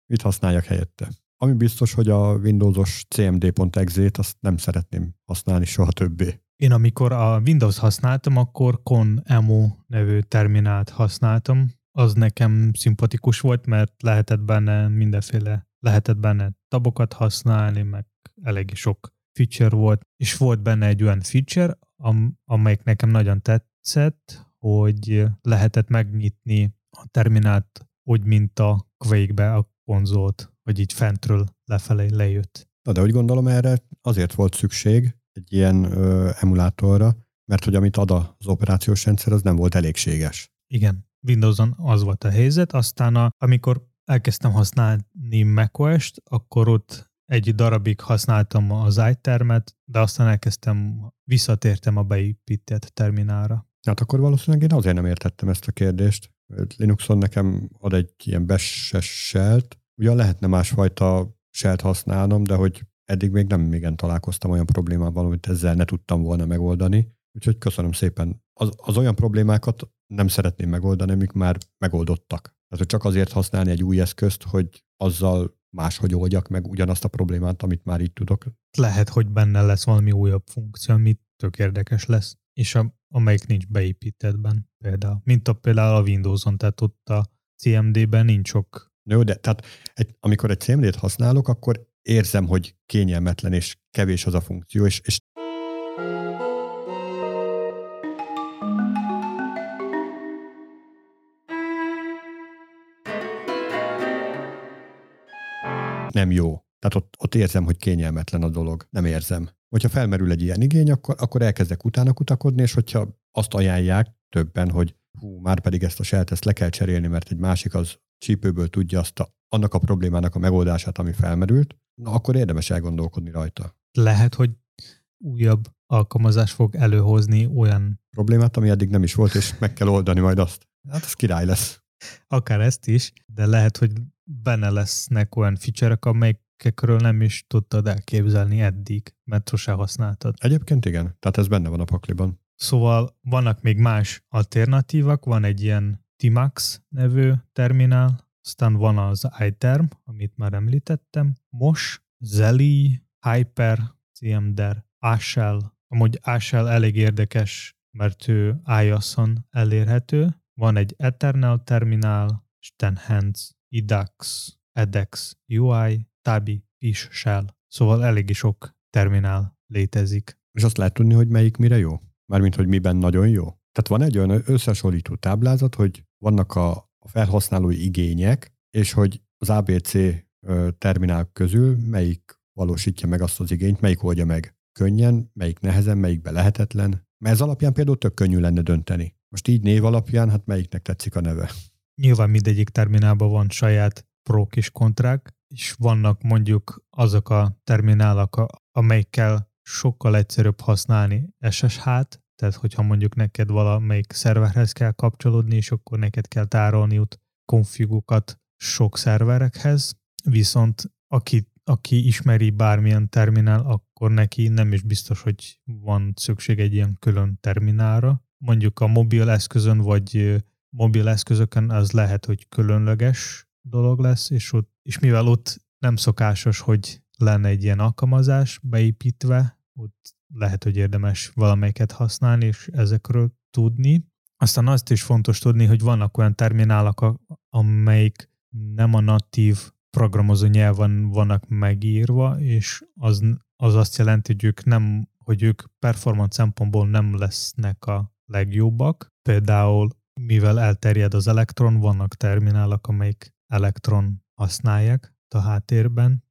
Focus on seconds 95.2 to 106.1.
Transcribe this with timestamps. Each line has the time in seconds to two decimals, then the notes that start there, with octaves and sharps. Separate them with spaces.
95.37 E4 A#4
95.97 F3 G#4 F5
96.39 B3 A4
96.87 F#3 C5 A#5
97.22 A#4 D#5
98.03 D#4
98.19 G#5
98.37 D6
98.62 G#3
98.79 B3
98.96 G#5
99.09 F#4
99.22 A5
99.39 C4
99.56 E5
99.80 G4
99.93 D#4
101.49 E4
103.05 G#2 G#3 A3 B3
103.21 F#4
103.48 E4 F4 B4
103.69 A#2 G#3 D#4 E4 F#4 F5
103.98 A3 A#3 C4 D#4 G4 D5
104.34 C#3
105.30 G#5
105.63 F2 C3 G3 A3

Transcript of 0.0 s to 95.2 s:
Mit használjak helyette? Ami biztos, hogy a Windowsos cmd.exe-t azt nem szeretném használni soha többé. Én amikor a Windows használtam, akkor ConEmo nevű terminált használtam. Az nekem szimpatikus volt, mert lehetett benne mindenféle, lehetett benne tabokat használni, meg elég sok feature volt, és volt benne egy olyan feature, am- amelyik nekem nagyon tetszett, hogy lehetett megnyitni a terminált úgy, mint a Quake-be a konzolt, hogy így fentről lefelé lejött. Na de úgy gondolom erre azért volt szükség egy ilyen ö, emulátorra, mert hogy amit ad az operációs rendszer, az nem volt elégséges. Igen, Windowson az volt a helyzet, aztán a, amikor elkezdtem használni macOS-t, akkor ott egy darabig használtam az iTermet, de aztán elkezdtem, visszatértem a beépített terminálra. Hát akkor valószínűleg én azért nem értettem ezt a kérdést. Linuxon nekem ad egy ilyen beses Ugyan lehetne másfajta shell használnom, de hogy eddig még nem igen találkoztam olyan problémával, amit ezzel ne tudtam volna megoldani. Úgyhogy köszönöm szépen. Az, az olyan problémákat nem szeretném megoldani, amik már megoldottak. Tehát, hogy csak azért használni egy új eszközt, hogy azzal máshogy oldjak meg ugyanazt a problémát, amit már így tudok. Lehet, hogy benne lesz valami újabb funkció, ami tök érdekes lesz, és a, amelyik nincs beépítettben például. Mint a, például a Windows-on, tehát ott a CMD-ben nincs sok jó, de tehát egy, amikor egy CMD-t használok, akkor érzem, hogy kényelmetlen és kevés az a funkció, és, és